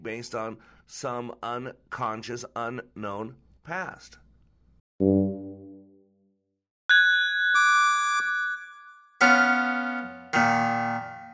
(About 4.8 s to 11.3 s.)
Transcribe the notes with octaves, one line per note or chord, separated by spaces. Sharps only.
G2
F#6 G#6
D6
B3 C#4 F4
A#2 D#3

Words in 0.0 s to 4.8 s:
based on some unconscious, unknown past.